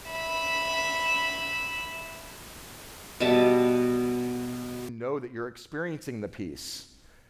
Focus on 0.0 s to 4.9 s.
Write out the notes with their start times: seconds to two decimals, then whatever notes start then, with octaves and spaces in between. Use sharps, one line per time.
0.11 E5 B5
3.20 B2 G3 E5 A5